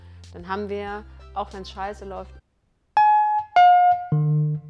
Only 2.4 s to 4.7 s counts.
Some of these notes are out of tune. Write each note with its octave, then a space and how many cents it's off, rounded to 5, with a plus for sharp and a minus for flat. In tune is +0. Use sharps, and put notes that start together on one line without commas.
G#5 +30
F5 +40
D3 +45